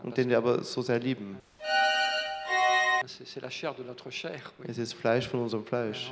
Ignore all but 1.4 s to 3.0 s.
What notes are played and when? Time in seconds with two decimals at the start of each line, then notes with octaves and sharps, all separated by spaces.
1.63 D#5 G5 F6 F#6
2.46 F#4 D#5 C6 A#6